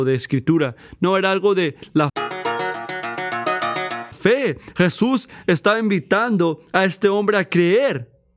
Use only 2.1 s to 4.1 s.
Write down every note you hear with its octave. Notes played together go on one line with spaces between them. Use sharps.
A#2 G#4
F#3
A#2 A#4
F#3
A#2
F#3
A#2
F#3
A#2
F#3 D#5
A#2 D#5
F#3
A#2